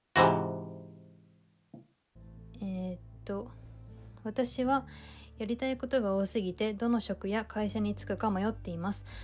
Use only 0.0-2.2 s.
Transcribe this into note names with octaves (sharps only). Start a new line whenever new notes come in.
G#2 C3 E3 F#4